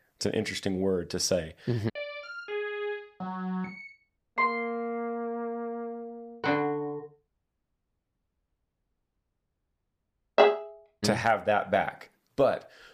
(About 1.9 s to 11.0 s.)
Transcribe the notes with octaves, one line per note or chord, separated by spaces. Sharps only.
D5
F6
G#4
F#3
C#7
A#3 C6
D3 F#4 A4
G#4 E5